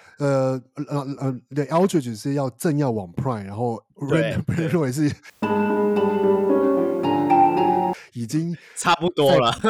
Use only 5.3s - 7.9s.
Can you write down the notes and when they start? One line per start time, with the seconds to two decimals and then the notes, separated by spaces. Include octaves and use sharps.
5.42 G#3 A5 B5
5.70 G#3
5.96 G3 A5 B5
6.23 G3
6.49 C#4
6.77 F3
7.03 D3 G#5 A#5
7.29 F3 G5 A5
7.56 F#3 G#5 A#5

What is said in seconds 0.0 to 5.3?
呃呃呃，对，Aldridge 是要正要往 Prime，然后 REN 被认为是